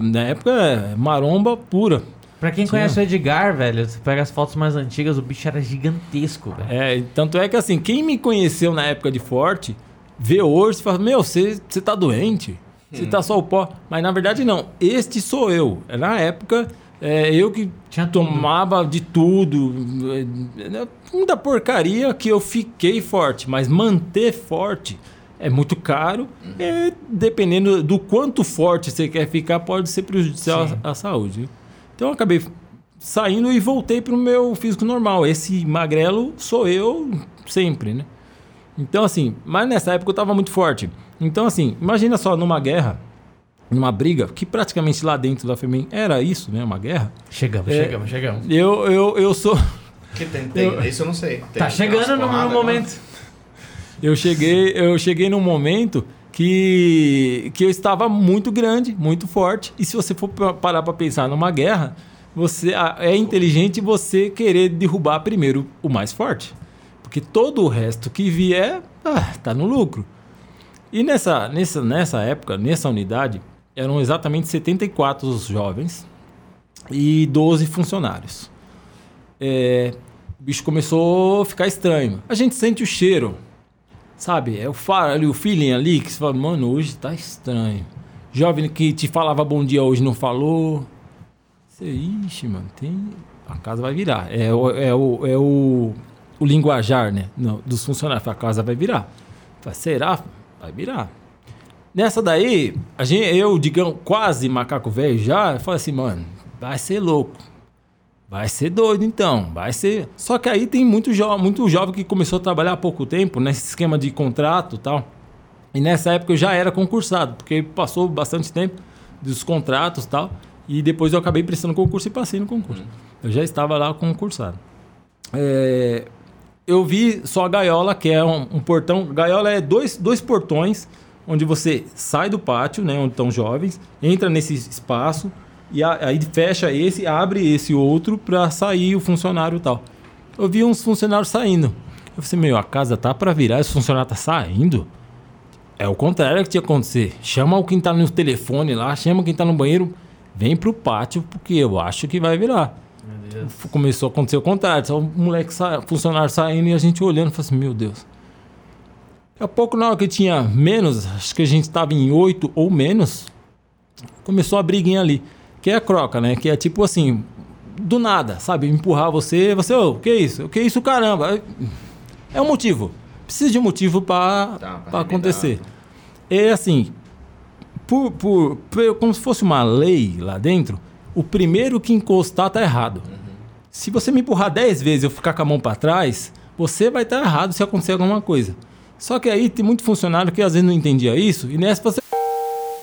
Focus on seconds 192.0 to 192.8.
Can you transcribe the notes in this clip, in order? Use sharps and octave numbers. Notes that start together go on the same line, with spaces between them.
A#4 G5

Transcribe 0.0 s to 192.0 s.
Na época, é maromba pura. Pra quem Tinha. conhece o Edgar, velho, você pega as fotos mais antigas, o bicho era gigantesco, velho. É, tanto é que assim, quem me conheceu na época de forte, vê hoje e fala, meu, você você tá doente? Você tá só o pó. Mas na verdade não, este sou eu. Na época, é, eu que Tinha tudo. tomava de tudo, é, muita porcaria que eu fiquei forte. Mas manter forte é muito caro. É, dependendo do quanto forte você quer ficar, pode ser prejudicial à, à saúde. Então eu acabei saindo e voltei pro meu físico normal. Esse magrelo sou eu sempre, né? Então, assim, mas nessa época eu tava muito forte. Então, assim, imagina só numa guerra, numa briga, que praticamente lá dentro da FEMEN era isso, né? Uma guerra. Chegamos, É. chegamos, chegamos. Eu, eu, eu sou. Que tem, tem, isso eu não sei. Tem Tá chegando no, no porradas, momento. Eu cheguei, eu cheguei num momento que, que eu estava muito grande, muito forte. E se você for pa- parar para pensar numa guerra, você é inteligente você querer derrubar primeiro o mais forte. Porque todo o resto que vier, ah, tá no lucro. E nessa, nessa, nessa época, nessa unidade, eram exatamente 74 os jovens e 12 funcionários. É, o bicho começou a ficar estranho. A gente sente o cheiro, sabe? É o faro ali, o feeling ali, que você fala, mano, hoje tá estranho. Jovem que te falava bom dia hoje não falou. Você, ixi, mano, tem. A casa vai virar. É, o, é, o, é o, o linguajar, né? Não, dos funcionários. A casa vai virar. Fala, Será? Vai virar. Nessa daí, a gente, eu, digamos, quase macaco velho já, falei assim, mano, vai ser louco. Vai ser doido então, vai ser. Só que aí tem muito, jo muito jovem que começou a trabalhar há pouco tempo nesse esquema de contrato e tal. E nessa época eu já era concursado, porque passou bastante tempo dos contratos e tal. E depois eu acabei prestando concurso e passei no concurso. Eu já estava lá concursado. É, eu vi só a gaiola, que é um, um portão. Gaiola é dois, dois portões, onde você sai do pátio, né, onde estão jovens, entra nesse espaço e aí fecha esse, abre esse outro para sair o funcionário e tal. Eu vi uns funcionários saindo. Eu falei, meu, a casa tá para virar, esse funcionário tá saindo. É o contrário que tinha que acontecer. Chama o quem tá no telefone lá, chama quem tá no banheiro, vem pro pátio, porque eu acho que vai virar. Começou a acontecer o contrário. Só o moleque, sa... funcionário saindo e a gente olhando, falou assim, meu Deus. Daqui a pouco, na hora que tinha menos, acho que a gente estava em oito ou menos, começou a briguinha ali. Que é a croca, né? Que é tipo assim, do nada, sabe? Empurrar você, você, ô, o que é isso? O que é isso, caramba? É um motivo. Precisa de um motivo para Tá, acontecer. É assim, por, por, por- como se fosse uma lei lá dentro, o primeiro que encostar tá errado. Se você me empurrar 10 vezes e eu ficar com a mão para trás, você vai estar errado se acontecer alguma coisa. Só que aí tem muito funcionário que às vezes não entendia isso, e nessa você,